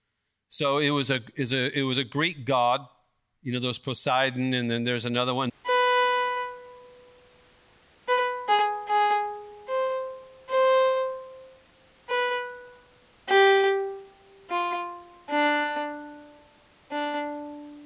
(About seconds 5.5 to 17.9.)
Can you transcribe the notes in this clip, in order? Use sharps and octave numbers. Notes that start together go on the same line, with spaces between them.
B4
B4
G#4
G#4
C5
C5
B4
G4
F4
D4
D4